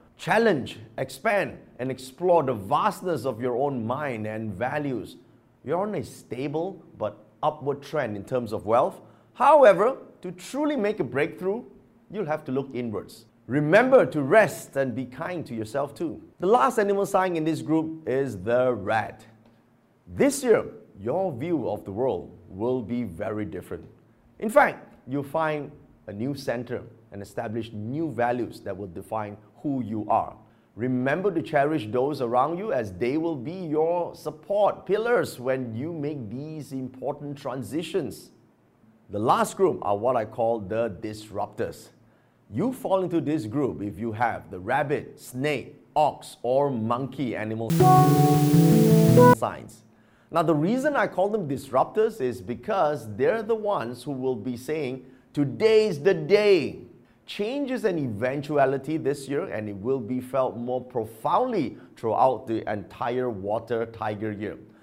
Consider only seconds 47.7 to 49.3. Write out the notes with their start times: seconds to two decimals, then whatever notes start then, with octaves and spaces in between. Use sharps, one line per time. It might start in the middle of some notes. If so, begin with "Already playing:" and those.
Already playing: E3
47.80 C#3 F#4
47.98 D3
48.17 D3
48.34 D3
48.54 E3
48.72 A3
48.90 E3
49.08 B2
49.17 B4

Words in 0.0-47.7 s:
Challenge, expand, and explore the vastness of your own mind and values. You're on a stable but upward trend in terms of wealth. However, to truly make a breakthrough, you'll have to look inwards. Remember to rest and be kind to yourself too. The last animal sign in this group is the rat. This year, your view of the world will be very different. In fact, you'll find a new center and establish new values that will define who you are. Remember to cherish those around you as they will be your support pillars when you make these important transitions. The last group are what I call the disruptors. You fall into this group if you have the rabbit, snake, ox, or monkey animal